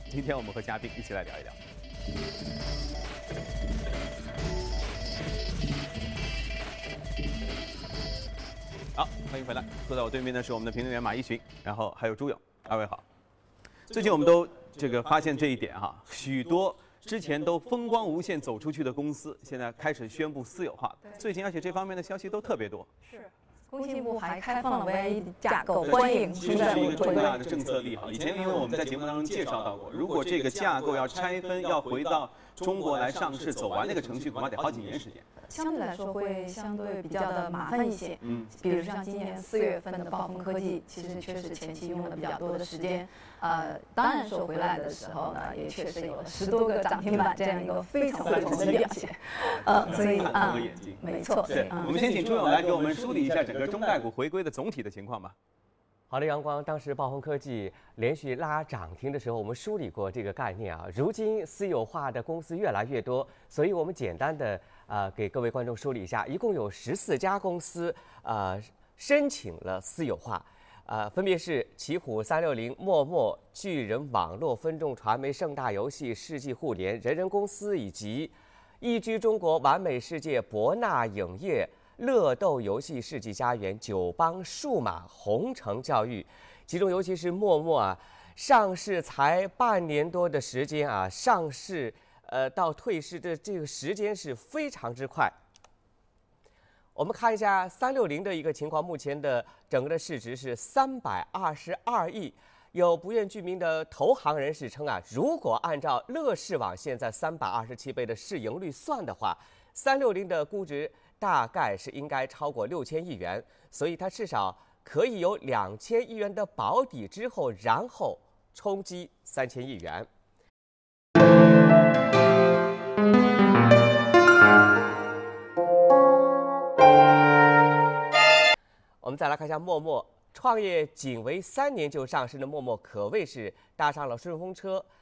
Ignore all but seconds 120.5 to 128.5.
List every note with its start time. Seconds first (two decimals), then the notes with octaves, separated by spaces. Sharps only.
121.15 D3 E3 A3 C5
121.69 E5
121.94 C4
122.13 F3 G4
122.97 G#3
123.14 B3
123.39 G3
123.55 A#2
123.71 D5
124.14 F4
124.28 F6
124.41 G#2
124.76 A#4
125.57 F3
125.90 C#4
126.78 D3 A#4 C5 G5
128.13 D#5 F5 A5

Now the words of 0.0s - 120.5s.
今天我们和嘉宾一起来聊一聊。好，欢迎回来。坐在我对面的是我们的评论员马一群，然后还有朱勇，二位好。最近我们都这个发现这一点哈，许多之前都风光无限走出去的公司，现在开始宣布私有化。最近而且这方面的消息都特别多。是。工信部还开放了 VIE 架构，欢迎其实是一个重大的政策利好。以前因为我们在节目当中介绍到过，如果这个架构要拆分，要回到中国来上市，走完那个程序，恐怕得好几年时间。相对来说会相对比较的麻烦一些。嗯，比如像今年四月份的暴风科技，其实确实前期用了比较多的时间。呃，当然说回来的时候呢，也确实有了十多个涨停板这样一个非常火红的表现。呃，所以啊，没错。对，我们先请朱勇来给我们梳理一下整个。中概股回归的总体的情况吧。好的，阳光，当时暴风科技连续拉涨停的时候，我们梳理过这个概念啊。如今私有化的公司越来越多，所以我们简单的啊给各位观众梳理一下，一共有十四家公司啊申请了私有化，啊分别是奇虎三六零、陌陌、巨人网络、分众传媒、盛大游戏、世纪互联、人人公司以及易居中国、完美世界、博纳影业。乐豆游戏、世纪家园、九邦数码、红城教育，其中尤其是陌陌啊，上市才半年多的时间啊，上市呃到退市的这个时间是非常之快。我们看一下三六零的一个情况，目前的整个的市值是三百二十二亿。有不愿具名的投行人士称啊，如果按照乐视网现在三百二十七倍的市盈率算的话，三六零的估值大概是应该超过六千亿元，所以它至少可以有两千亿元的保底之后，然后冲击三千亿元。